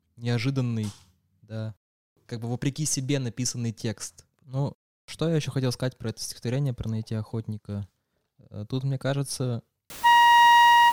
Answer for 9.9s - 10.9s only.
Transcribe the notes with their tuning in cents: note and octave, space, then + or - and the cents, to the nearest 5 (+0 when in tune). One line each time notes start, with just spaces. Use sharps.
A#5 +30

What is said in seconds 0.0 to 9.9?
неожиданный, да, как бы вопреки себе написанный текст. Ну, что я еще хотел сказать про это стихотворение, про найти охотника? Э, тут, мне кажется,